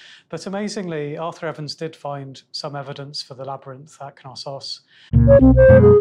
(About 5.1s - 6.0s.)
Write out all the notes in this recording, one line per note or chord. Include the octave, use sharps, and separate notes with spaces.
C#2 A#2
C#5
B1 C4
C5
F#2 B2 G#3
G#4